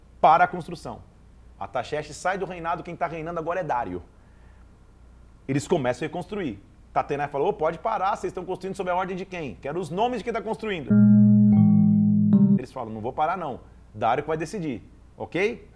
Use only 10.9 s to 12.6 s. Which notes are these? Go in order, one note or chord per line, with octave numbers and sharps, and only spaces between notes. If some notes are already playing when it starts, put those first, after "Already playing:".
Already playing: A#2 G#3
A2 E3
C3 D#3 G3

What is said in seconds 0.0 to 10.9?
para a construção. Artaxerxes sai do reinado, quem está reinando agora é Dário. Eles começam a reconstruir. Tatenai falou, oh, pode parar, vocês estão construindo sob a ordem de quem? Quero os nomes de quem está construindo.